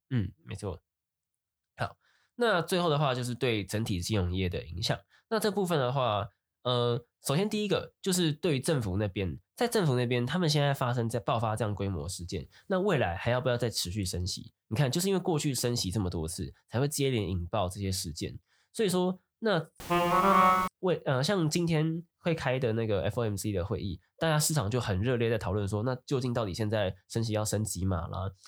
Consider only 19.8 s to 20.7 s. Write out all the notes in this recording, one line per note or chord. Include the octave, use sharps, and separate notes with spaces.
F3
F3
F#3
G3
F#3